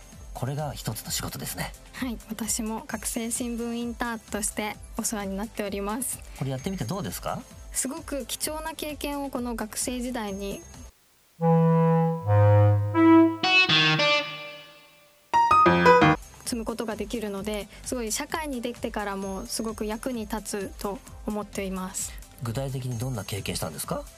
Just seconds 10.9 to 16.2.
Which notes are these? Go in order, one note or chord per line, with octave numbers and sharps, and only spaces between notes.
E3
G#2
E4
F#4
D#3
D4
A#5
D#6
F2
B4
D#2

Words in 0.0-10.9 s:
これが一つの仕事ですねはい、私も学生新聞インターンとしてお世話になっております。これやってみてどうですか？すごく貴重な経験をこの学生時代に